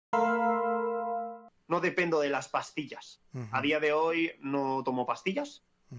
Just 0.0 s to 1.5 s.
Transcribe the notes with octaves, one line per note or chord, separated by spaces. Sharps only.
A3 A#4 F5 B5 C6 E6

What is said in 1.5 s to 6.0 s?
no dependo de las pastillas. A día de hoy no tomo pastillas